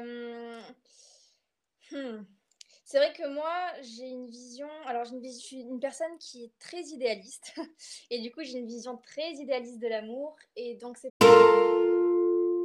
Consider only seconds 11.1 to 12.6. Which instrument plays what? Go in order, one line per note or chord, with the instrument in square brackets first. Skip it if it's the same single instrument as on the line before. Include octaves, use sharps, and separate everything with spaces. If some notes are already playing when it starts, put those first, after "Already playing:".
[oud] F4 A4 A#4